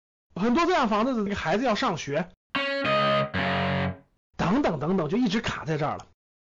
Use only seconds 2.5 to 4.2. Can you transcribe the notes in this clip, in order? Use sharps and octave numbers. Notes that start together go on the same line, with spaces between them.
C#4
C#2 D#5
F#2 C#3